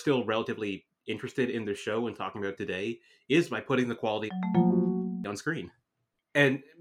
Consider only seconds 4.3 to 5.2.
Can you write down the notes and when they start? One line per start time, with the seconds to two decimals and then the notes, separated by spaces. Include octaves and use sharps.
4.31 F#3
4.43 A3
4.54 F3 F#3 A#3
4.70 F#4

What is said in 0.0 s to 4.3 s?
still relatively interested in the show and talking about today is by putting the quality